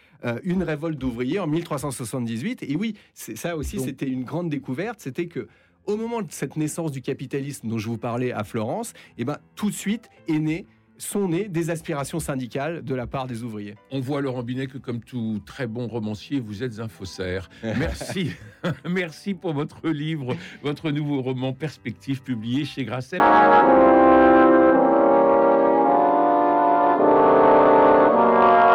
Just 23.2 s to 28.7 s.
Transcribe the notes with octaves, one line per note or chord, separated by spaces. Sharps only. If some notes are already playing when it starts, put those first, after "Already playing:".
Already playing: G#2 D#3 F#3 A#3 C#4
E3 G3 C4 F4
E3 G3 A#3 C#4
C#3 F#3 B3 D4 F4
C3 D#3 F#3 A3 D4
B2 F#3 A#3